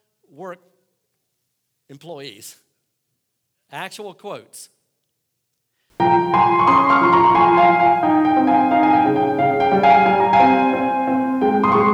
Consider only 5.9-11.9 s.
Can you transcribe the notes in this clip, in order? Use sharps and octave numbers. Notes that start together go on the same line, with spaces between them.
F3 G5 A#5
F3 G#5 C6
C#6
C#4 C6 D#6
C#6 F6
F3 C6
A#5 C#6
C#6
F3 G#5 C6
F5 G#5
F3
F5 G#5
D#4 G5
G5
C4
F5 G#5
D#4 F5
G#5
G5
C#3
G5
C#3 F5
G5
G3
F5 G#5
G3 G#5
A#5
F5 G#5
C4
C4
C4
G#3 G5
C6 D#6
C#6
G#3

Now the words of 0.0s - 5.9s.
work employees. Actual quotes.